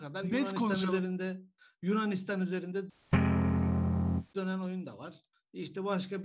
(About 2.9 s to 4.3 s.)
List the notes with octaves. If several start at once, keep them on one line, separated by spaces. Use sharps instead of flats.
F2 C3 G#3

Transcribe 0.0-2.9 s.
kadar Net Yunanistan konuşalım. üzerinde Yunanistan üzerinde